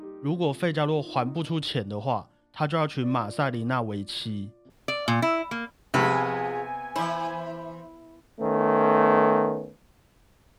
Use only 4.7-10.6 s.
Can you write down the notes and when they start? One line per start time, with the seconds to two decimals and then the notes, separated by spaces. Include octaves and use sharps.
4.88 D5
5.08 A#2
5.22 E4
5.51 A#3
5.94 C3 F3 B3 G#4 B4 F5 G#5
6.96 E3 E4 C5
8.39 D#3 A3 B3 C#4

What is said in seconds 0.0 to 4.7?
如果费加洛还不出钱的话，他就要娶马塞琳娜为妻。